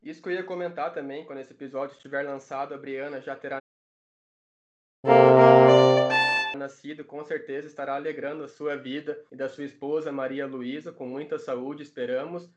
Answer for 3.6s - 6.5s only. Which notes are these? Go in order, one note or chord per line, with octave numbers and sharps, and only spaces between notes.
C3 A#3 A4
A#3
D5
A5